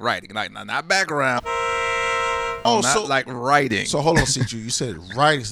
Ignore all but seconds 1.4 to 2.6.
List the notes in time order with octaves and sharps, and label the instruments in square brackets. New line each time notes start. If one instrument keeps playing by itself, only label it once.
[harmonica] A#4 C5 E5